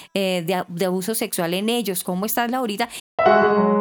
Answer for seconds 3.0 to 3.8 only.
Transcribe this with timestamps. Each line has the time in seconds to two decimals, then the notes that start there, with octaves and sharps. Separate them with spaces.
3.19 E5
3.26 G#3 F#4 F#5
3.42 G#3
3.57 F#3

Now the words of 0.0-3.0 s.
eh, de, de abuso sexual en ellos. ¿Cómo estás, Laurita?